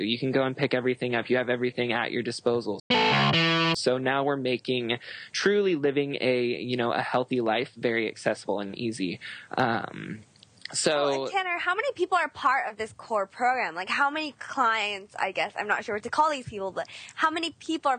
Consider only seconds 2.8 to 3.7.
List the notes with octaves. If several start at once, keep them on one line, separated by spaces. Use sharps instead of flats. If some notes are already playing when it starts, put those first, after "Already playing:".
B3 A4
C#2
E3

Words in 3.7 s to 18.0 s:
So now we're making truly living a, you know, a healthy life very accessible and easy. Um, so Oh, Tanner, how many people are part of this core program? Like, how many clients? I guess I'm not sure what to call these people, but how many people are